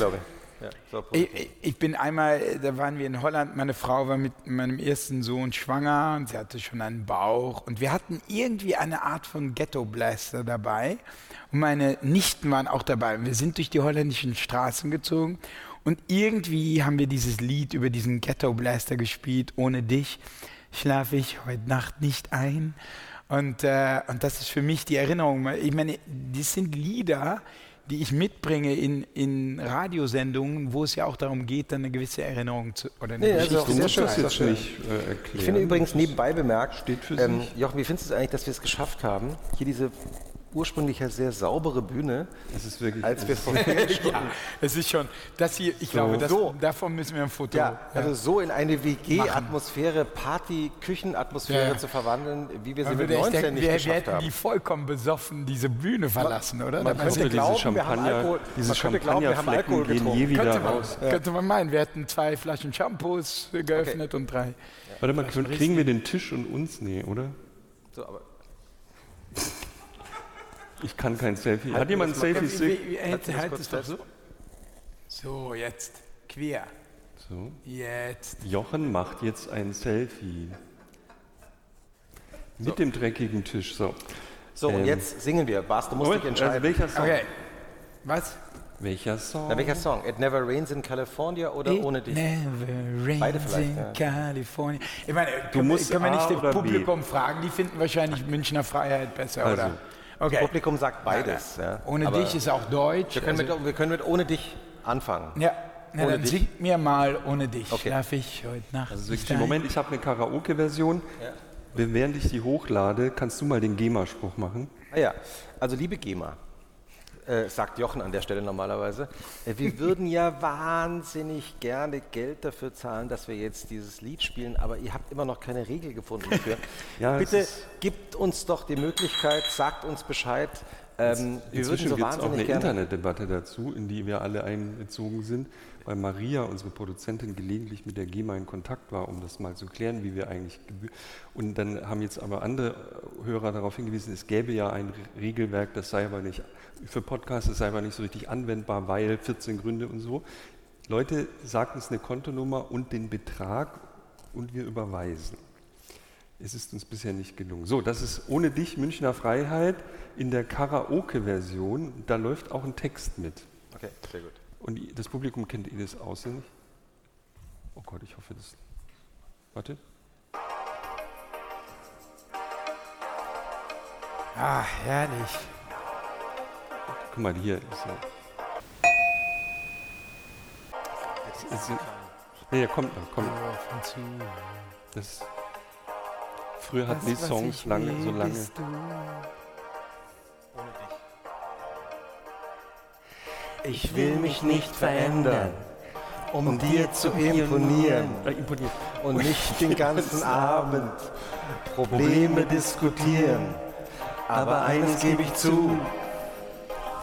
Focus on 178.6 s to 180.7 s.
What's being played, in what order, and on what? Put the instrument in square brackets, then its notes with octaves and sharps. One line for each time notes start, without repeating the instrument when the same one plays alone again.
[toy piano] F5 [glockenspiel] D#7